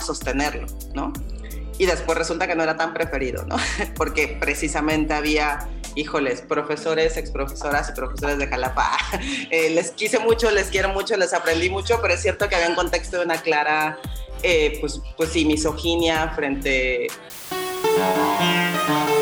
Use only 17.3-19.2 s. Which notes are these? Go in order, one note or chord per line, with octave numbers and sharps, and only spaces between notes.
F#4
A4
F#2
G2
F3
D#5
D3
A4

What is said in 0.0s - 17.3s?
sostenerlo, ¿no? Y después resulta que no era tan preferido, ¿no? Porque precisamente había, híjoles, profesores, exprofesoras y profesores de Jalapa. Eh, les quise mucho, les quiero mucho, les aprendí mucho, pero es cierto que había un contexto de una clara, eh, pues, pues sí, misoginia frente